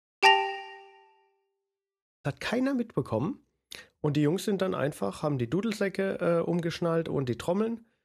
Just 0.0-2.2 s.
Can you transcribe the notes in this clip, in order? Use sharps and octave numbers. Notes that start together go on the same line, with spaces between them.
G4 G5 A5 A#6 F7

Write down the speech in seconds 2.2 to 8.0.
hat keiner mitbekommen. Und die Jungs sind dann einfach, haben die Dudelsäcke äh, umgeschnallt und die Trommeln